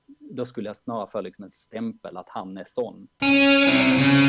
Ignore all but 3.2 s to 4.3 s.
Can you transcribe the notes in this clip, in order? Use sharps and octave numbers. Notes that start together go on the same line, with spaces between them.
C#4
C4 E4
C#3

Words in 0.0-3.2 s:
då skulle jag snarare få liksom en stämpel att han är sån.